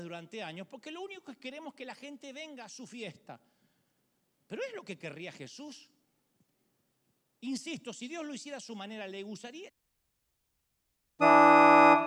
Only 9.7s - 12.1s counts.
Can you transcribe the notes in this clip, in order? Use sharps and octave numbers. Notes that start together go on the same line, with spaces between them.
E3 D4 D#6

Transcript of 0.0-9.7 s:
durante años porque lo único que queremos que la gente venga a su fiesta. Pero es lo que querría Jesús. Insisto, si Dios lo hiciera a su manera, ¿le gustaría,